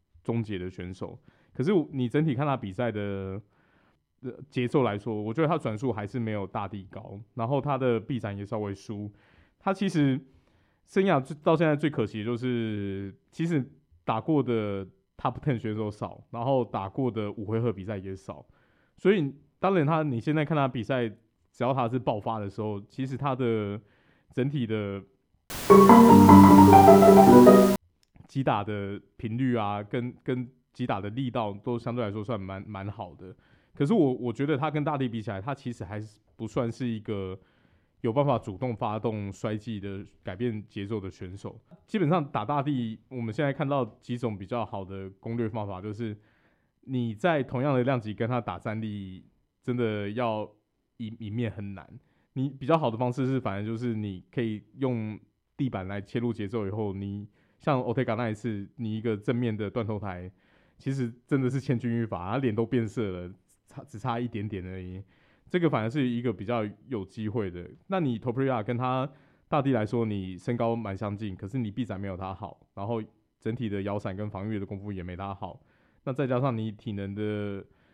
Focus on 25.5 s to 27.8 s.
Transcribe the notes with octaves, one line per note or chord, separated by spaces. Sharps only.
G3 C#6
A#3 B5
G2 A#5
G2 B5
B5
G2
A#5
G3
G5
G3 E5
E5
G3
G5
B2 B4
G3 D#5